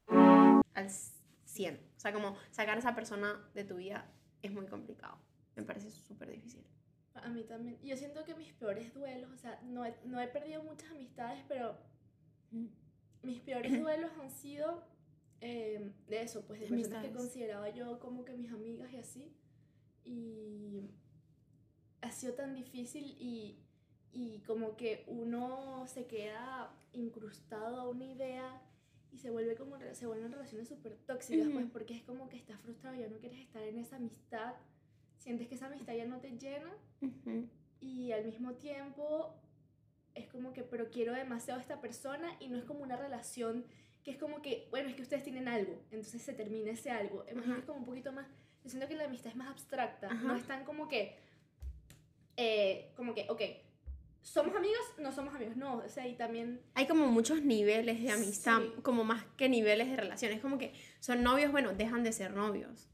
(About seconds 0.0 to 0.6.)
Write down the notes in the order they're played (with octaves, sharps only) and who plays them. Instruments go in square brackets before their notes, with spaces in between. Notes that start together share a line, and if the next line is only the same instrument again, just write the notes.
[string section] F#3 A3 [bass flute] C#4